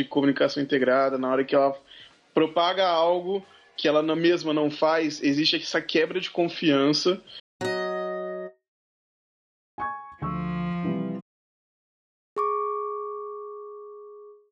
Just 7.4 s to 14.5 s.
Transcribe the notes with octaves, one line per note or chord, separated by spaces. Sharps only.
F#3 D#5
G#5 C#6 G#6
D2 F3 C#6 E6
C3 E3 G3
G#4 C#6 D6